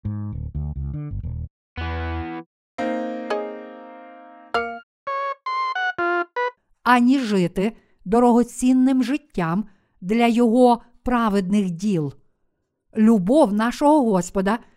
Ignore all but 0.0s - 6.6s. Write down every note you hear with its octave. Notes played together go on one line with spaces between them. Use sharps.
G#2
D1
D2
C#2
D3
G1
D#1
E2 E3 B3
A#3 C4 D#4
G#4 C#5 D#5
A#3 F5 F6 C#7
C#5
C6
F#5
F4
B4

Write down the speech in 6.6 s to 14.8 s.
ані жити дорогоцінним життям для Його праведних діл. Любов нашого Господа